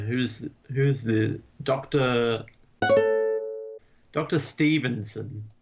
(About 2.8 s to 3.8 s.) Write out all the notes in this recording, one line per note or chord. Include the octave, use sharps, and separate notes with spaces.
F#5
C#5
A4